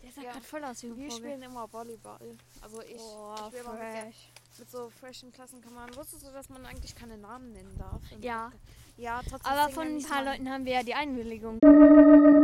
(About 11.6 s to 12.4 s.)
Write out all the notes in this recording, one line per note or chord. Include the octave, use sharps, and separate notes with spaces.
D4 D#5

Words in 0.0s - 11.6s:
Der sah Ja. gerade voll aus wie ein Wir Vogel. spielen immer Volleyball. Also ich. Oh, ich spiele immer mit, mit so freshen Klassen kann man. Wusstest du, dass man eigentlich keine Namen nennen darf? Ja. Ja, trotzdem. Aber von ein paar Leuten haben wir ja die Einwilligung.